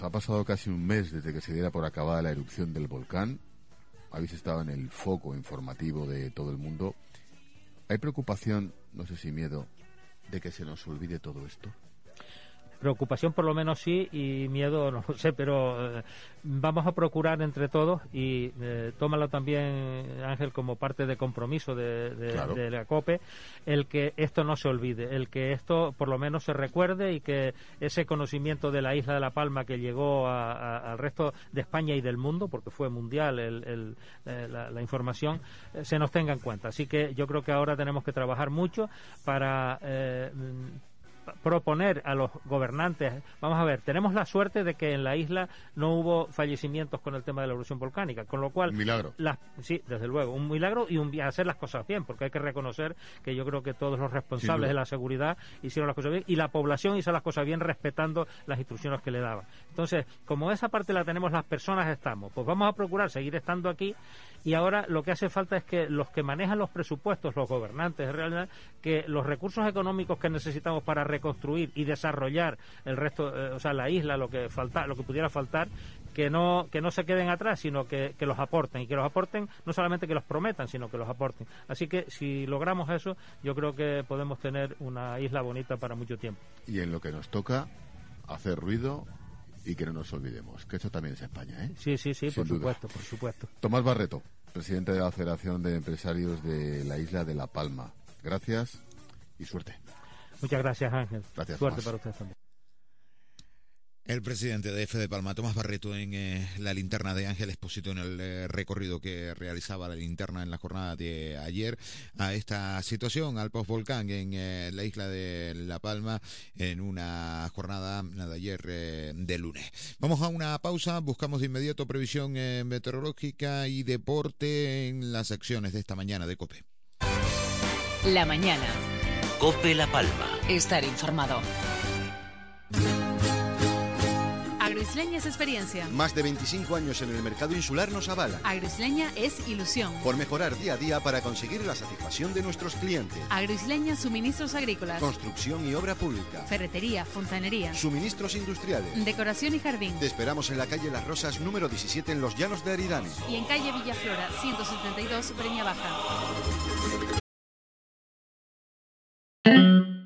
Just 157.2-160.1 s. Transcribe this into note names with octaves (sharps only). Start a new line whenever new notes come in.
A3
C4
F#3